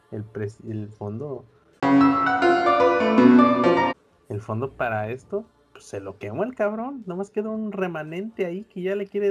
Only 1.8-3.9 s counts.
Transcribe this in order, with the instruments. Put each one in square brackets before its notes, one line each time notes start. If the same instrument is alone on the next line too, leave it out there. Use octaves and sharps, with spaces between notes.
[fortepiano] C#3
E6
F#5
F4
D5
B4
A3
B2
D5
F3
A#5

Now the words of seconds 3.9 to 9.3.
el fondo para esto, pues se lo quemó el cabrón, nomás quedó un remanente ahí que ya le quiere